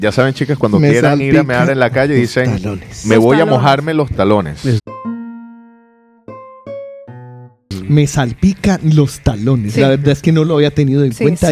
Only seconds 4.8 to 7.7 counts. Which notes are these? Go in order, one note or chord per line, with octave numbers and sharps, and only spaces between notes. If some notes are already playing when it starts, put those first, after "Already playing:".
C5
A#3
C5
C#5
B2